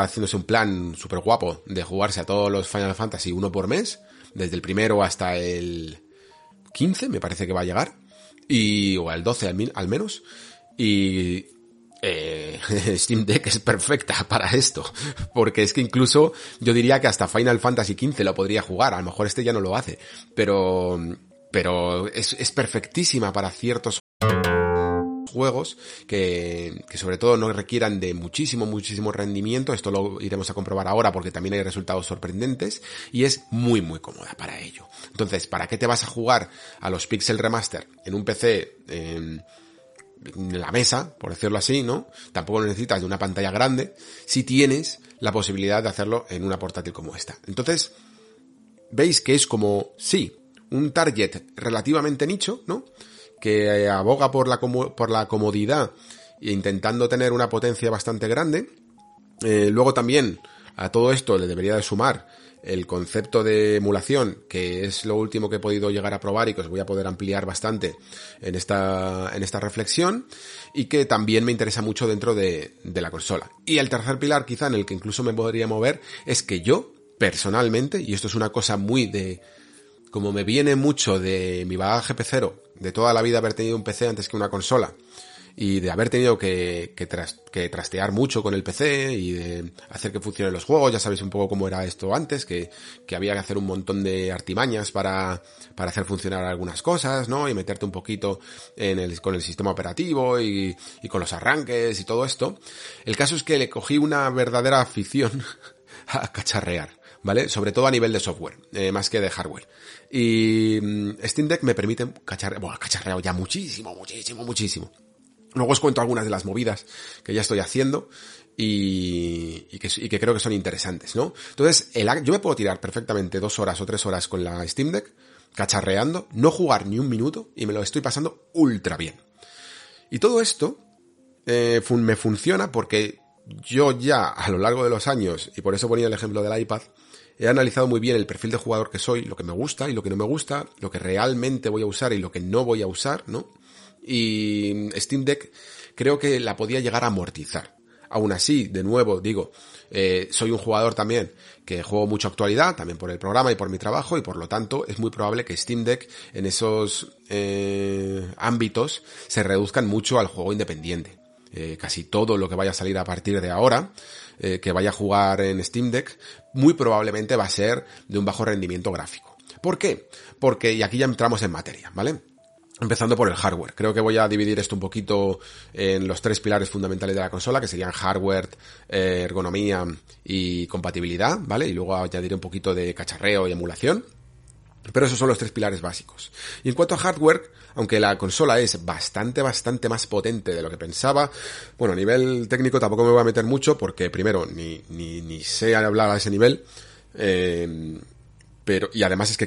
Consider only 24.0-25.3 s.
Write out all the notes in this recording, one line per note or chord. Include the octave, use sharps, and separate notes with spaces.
A2
F#2
F2